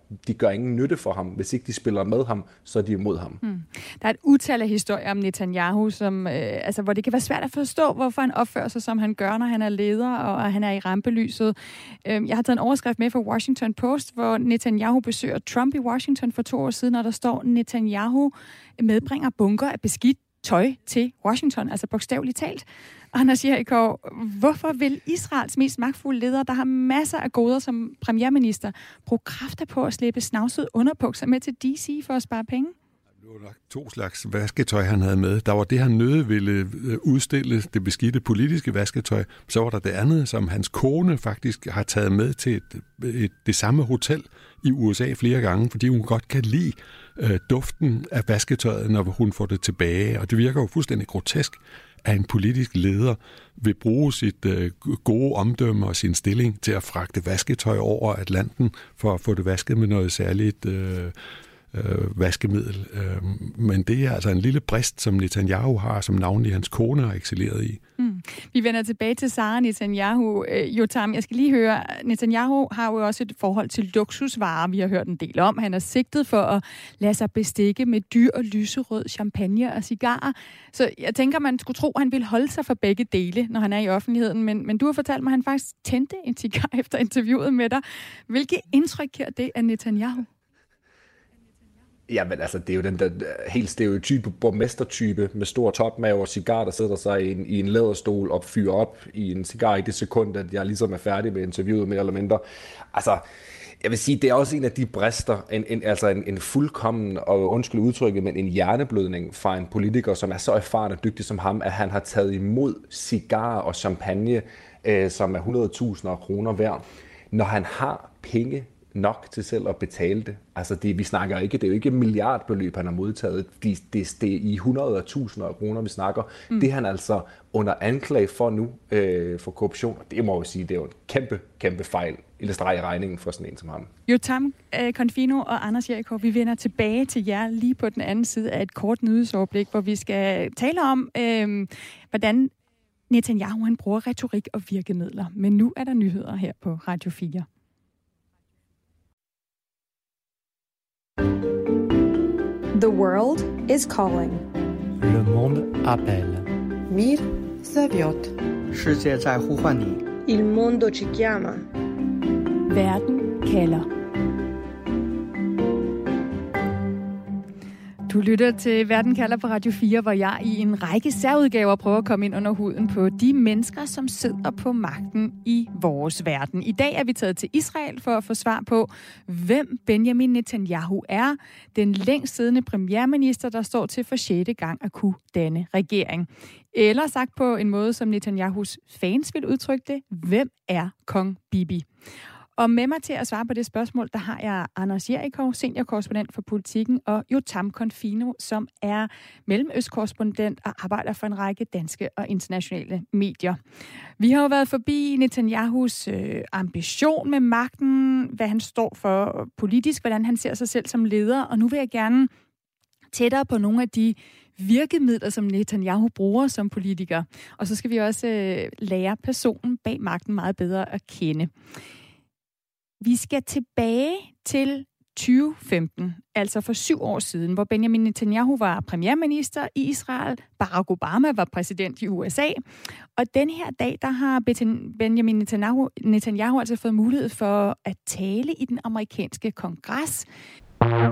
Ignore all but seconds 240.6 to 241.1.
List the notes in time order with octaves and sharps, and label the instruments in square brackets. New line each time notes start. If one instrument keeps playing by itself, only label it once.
[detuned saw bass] A#2